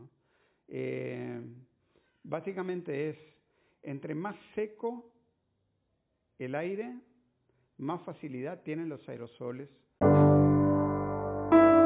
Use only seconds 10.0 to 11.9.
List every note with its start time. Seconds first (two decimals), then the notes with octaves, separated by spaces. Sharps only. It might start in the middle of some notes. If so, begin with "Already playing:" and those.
10.01 G1 G2 D3 D4
11.52 E4